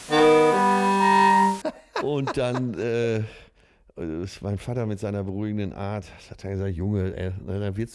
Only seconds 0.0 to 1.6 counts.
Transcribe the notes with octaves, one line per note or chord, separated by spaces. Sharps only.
D#3 B3
G3
A#5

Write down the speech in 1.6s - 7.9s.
Und dann äh, ist mein Vater mit seiner beruhigenden Art, hat er gesagt, Junge, ey, na, dann wird's